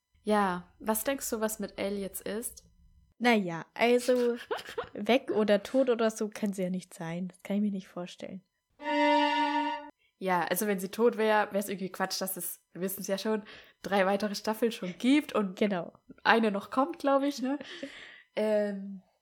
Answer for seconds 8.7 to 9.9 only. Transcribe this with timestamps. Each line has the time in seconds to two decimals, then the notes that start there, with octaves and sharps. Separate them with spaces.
8.86 D4 A#5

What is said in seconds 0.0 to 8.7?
Ja, was denkst du, was mit Elle jetzt ist? Naja, also weg oder tot oder so kann sie ja nicht sein. Das kann ich mir nicht vorstellen.